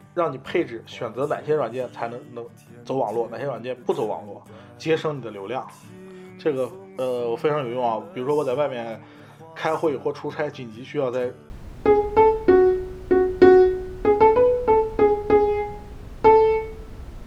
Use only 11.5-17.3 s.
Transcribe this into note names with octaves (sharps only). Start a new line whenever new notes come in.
G#4
A4
F#4
F#4
F#4
G#4
A4
B4
A4
G#4
G#4
A4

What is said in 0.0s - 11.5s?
让你配置选择哪些软件才能能走网络，哪些软件不走网络，节省你的流量。这个呃，我非常有用啊。比如说我在外面开会或出差，紧急需要在